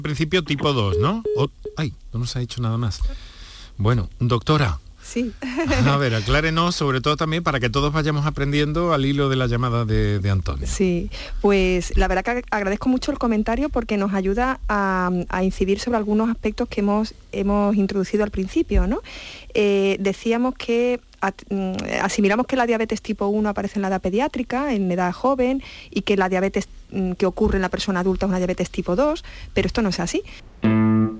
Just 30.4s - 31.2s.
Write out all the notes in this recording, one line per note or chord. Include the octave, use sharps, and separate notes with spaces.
A2